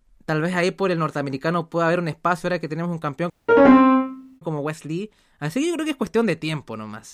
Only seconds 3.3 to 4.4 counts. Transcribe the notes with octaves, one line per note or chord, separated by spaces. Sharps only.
A#4
C#4
C4